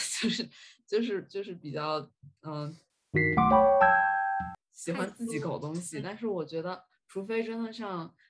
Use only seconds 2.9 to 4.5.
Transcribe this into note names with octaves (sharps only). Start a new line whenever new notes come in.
G2 D#3 F#4 B6 C7
B1 A3 F#5 C6 D6
C#5 G5 B5 C#6
G5 A5 E6 G6 G#6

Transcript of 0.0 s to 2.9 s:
就是就是就是比较嗯